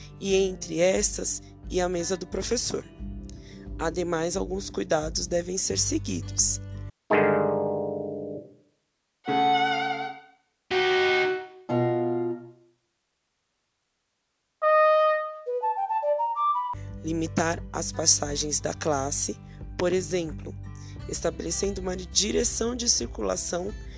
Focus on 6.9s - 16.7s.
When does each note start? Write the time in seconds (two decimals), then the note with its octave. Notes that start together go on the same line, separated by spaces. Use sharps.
7.10 G2 D3 D#3 G#3 D#4
9.28 C#3 A3 F#5
10.71 D#4 F#4 G4
11.69 B2 F4 A#4 F5
14.63 D#5
15.47 B4
15.62 A5
15.77 G5
15.89 A5
16.03 D5
16.18 A#5
16.35 D6
16.54 B5